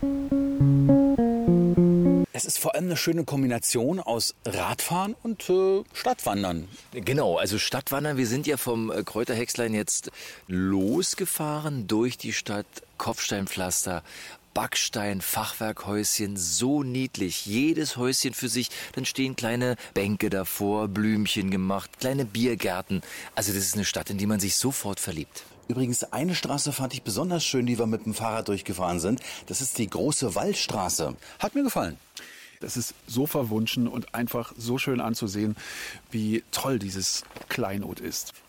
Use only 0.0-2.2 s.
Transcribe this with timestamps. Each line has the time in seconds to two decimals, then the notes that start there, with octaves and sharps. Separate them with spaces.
0.03 C#4
0.32 C#4
0.60 C#3
0.89 C#4
1.18 A#3
1.48 F3
1.77 F3
2.06 C#4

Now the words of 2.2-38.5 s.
Es ist vor allem eine schöne Kombination aus Radfahren und äh, Stadtwandern. Genau, also Stadtwandern. Wir sind ja vom äh, Kräuterhexlein jetzt losgefahren durch die Stadt. Kopfsteinpflaster, Backstein, Fachwerkhäuschen, so niedlich. Jedes Häuschen für sich. Dann stehen kleine Bänke davor, Blümchen gemacht, kleine Biergärten. Also das ist eine Stadt, in die man sich sofort verliebt. Übrigens, eine Straße fand ich besonders schön, die wir mit dem Fahrrad durchgefahren sind. Das ist die große Wallstraße. Hat mir gefallen. Das ist so verwunschen und einfach so schön anzusehen, wie toll dieses Kleinod ist.